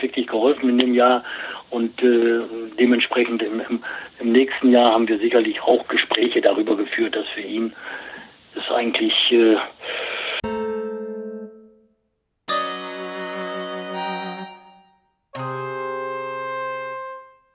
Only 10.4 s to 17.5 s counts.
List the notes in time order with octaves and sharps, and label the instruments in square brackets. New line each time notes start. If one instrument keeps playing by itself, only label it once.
[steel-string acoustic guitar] G#3 A3 A4 C5 A#5
[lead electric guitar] F#3 [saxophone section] C#4 B4 D#5 [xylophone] D5 D6 D#6
[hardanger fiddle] G5 A#5
[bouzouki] C3 G#4 [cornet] C5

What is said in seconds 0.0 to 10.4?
wirklich geholfen in dem Jahr. Und äh, dementsprechend im, im, im, nächsten Jahr haben wir sicherlich auch Gespräche darüber geführt, dass für ihn es eigentlich, äh,